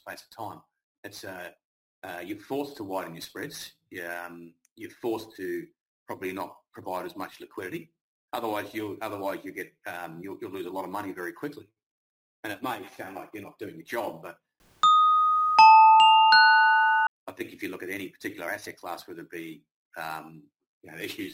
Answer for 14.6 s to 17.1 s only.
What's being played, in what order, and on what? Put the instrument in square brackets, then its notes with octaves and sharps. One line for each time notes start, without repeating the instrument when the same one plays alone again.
[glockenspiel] D#6
A5
F7
F#6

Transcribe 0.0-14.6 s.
space of time, it's uh, uh, you're forced to widen your spreads. Um, you're forced to probably not provide as much liquidity. Otherwise, you otherwise you get um, you'll, you'll lose a lot of money very quickly. And it may sound like you're not doing your job, but